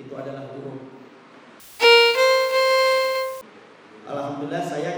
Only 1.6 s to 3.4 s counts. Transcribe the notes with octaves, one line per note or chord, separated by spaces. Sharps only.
A#4
C5
C5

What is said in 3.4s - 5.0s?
Alhamdulillah saya